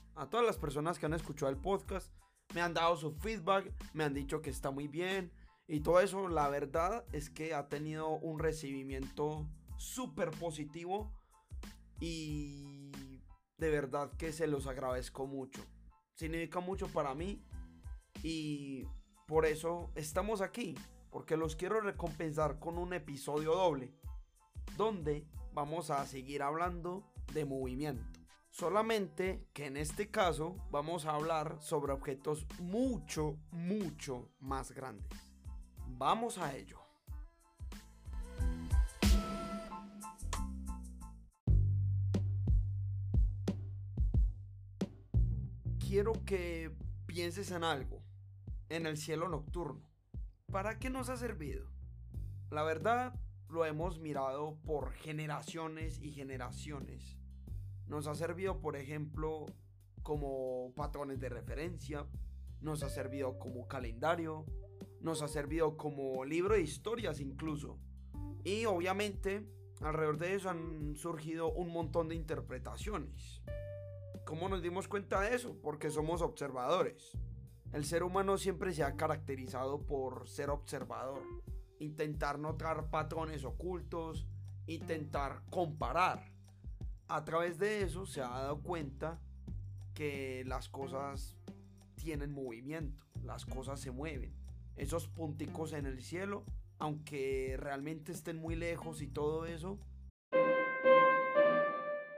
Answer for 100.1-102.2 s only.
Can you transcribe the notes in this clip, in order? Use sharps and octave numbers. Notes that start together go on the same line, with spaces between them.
C5
C5
D5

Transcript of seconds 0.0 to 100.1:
a todas las personas que han escuchado el podcast, me han dado su feedback, me han dicho que está muy bien y todo eso, la verdad es que ha tenido un recibimiento súper positivo y de verdad que se los agradezco mucho. Significa mucho para mí y por eso estamos aquí, porque los quiero recompensar con un episodio doble, donde vamos a seguir hablando de movimiento. Solamente que en este caso vamos a hablar sobre objetos mucho, mucho más grandes. Vamos a ello. Quiero que pienses en algo, en el cielo nocturno. ¿Para qué nos ha servido? La verdad, lo hemos mirado por generaciones y generaciones. Nos ha servido, por ejemplo, como patrones de referencia, nos ha servido como calendario, nos ha servido como libro de historias incluso. Y obviamente, alrededor de eso han surgido un montón de interpretaciones. ¿Cómo nos dimos cuenta de eso? Porque somos observadores. El ser humano siempre se ha caracterizado por ser observador, intentar notar patrones ocultos, intentar comparar. A través de eso se ha dado cuenta que las cosas tienen movimiento, las cosas se mueven. Esos punticos en el cielo, aunque realmente estén muy lejos y todo eso,